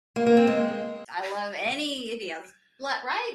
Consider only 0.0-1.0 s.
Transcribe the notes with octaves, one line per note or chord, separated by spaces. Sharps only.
A#3
A#3
C4
G#3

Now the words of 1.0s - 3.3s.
I love any if he has blood, right?